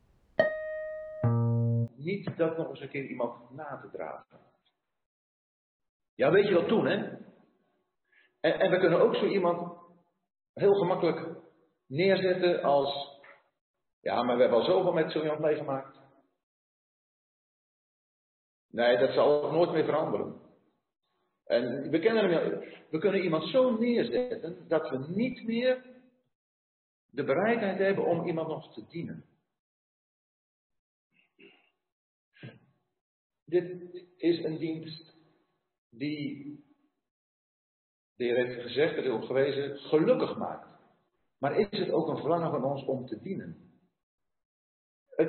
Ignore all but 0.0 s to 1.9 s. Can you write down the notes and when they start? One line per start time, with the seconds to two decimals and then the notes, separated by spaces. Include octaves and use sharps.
0.39 D#5
1.24 A#2